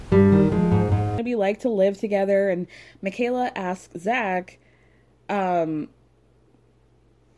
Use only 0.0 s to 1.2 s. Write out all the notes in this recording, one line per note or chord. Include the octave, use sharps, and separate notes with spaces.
G2 G3
D#3
F3 G#3
G#2
G#2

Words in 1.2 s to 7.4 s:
to be like to live together? And Michaela asks Zach, um,